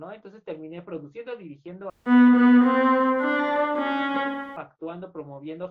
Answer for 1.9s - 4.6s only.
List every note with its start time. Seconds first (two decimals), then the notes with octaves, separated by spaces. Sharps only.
2.07 B3
2.36 B3
2.64 C4
3.21 D4
3.78 C#4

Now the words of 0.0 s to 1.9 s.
¿no? Entonces terminé produciendo, dirigiendo,